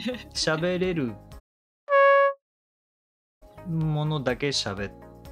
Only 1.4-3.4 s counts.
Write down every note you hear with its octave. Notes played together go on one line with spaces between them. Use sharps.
C#5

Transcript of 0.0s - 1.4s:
喋れる